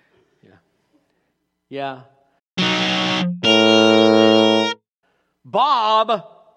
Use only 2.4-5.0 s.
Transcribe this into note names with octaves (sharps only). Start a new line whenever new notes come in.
F#3 D#4
A2 A#4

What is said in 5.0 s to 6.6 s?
Bob